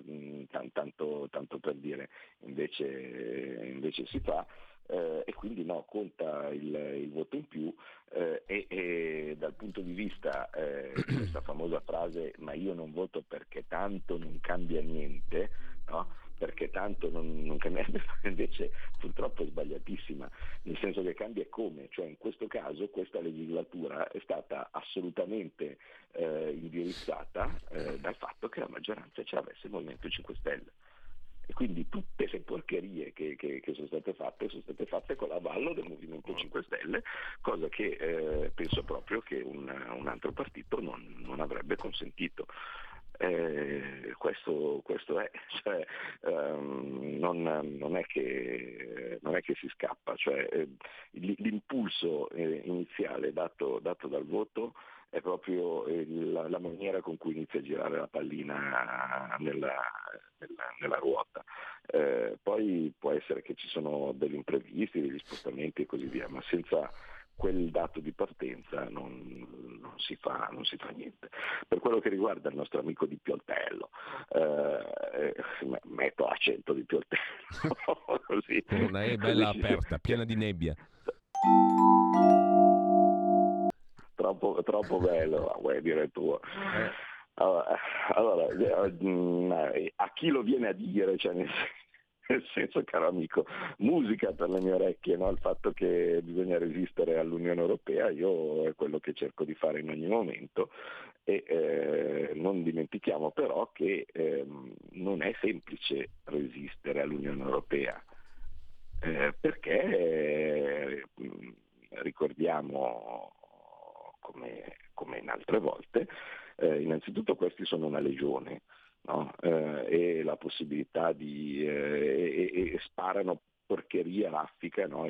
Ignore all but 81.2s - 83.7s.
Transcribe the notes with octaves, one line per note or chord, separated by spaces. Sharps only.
G5
G3 B3 E4 A5
A5
B5
G3 D4 F4 F5
E5
F5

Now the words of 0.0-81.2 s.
mh, tanto, tanto per dire, invece, invece si fa. eh, e quindi no, conta il, il voto in più eh, e, e, dal punto di vista eh, questa famosa frase ma io non voto perché tanto non cambia niente, no? Perché tanto non, non cambierebbe, invece purtroppo è sbagliatissima, nel senso che cambia come, cioè in questo caso questa legislatura è stata assolutamente eh, indirizzata eh, dal fatto che la maggioranza ce l'avesse il Movimento 5 Stelle. E quindi tutte le porcherie che, che, che, sono state fatte sono state fatte con l'avallo del Movimento 5 Stelle, cosa che eh, penso proprio che un, un altro partito non, non avrebbe consentito. Eh, questo, questo, è, cioè, um, non, non, è che, non, è che, si scappa, cioè, eh, l'impulso eh, iniziale dato, dato, dal voto è proprio il, la, maniera con cui inizia a girare la pallina nella, nella, nella ruota. Eh, poi può essere che ci sono degli imprevisti, degli spostamenti e così via, ma senza quel dato di partenza non, non, si fa, non, si fa, niente. Per quello che riguarda il nostro amico di Pioltello, eh, metto accento di Pioltello. così. Una E bella aperta, piena di nebbia.